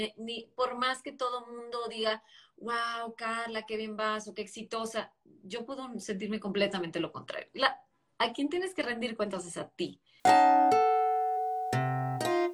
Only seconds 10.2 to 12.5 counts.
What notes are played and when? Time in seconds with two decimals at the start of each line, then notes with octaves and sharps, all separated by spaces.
10.25 C#4 D#4 F#5 A5
10.71 A4
11.73 C3
12.21 D#4 F4